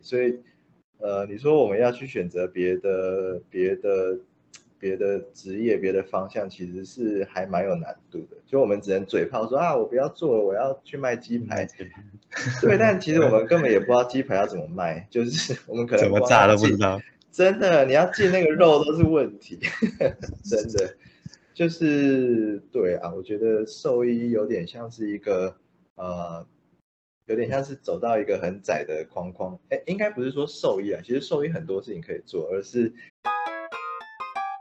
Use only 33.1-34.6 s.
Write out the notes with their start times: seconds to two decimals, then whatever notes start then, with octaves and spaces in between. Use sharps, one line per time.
33.25 B4 G#5 D#6
33.46 E4 C#5
33.72 A#4 C5 D#6 F6
34.01 A5
34.20 C5 C6 D#6
34.35 G5 G#5 D6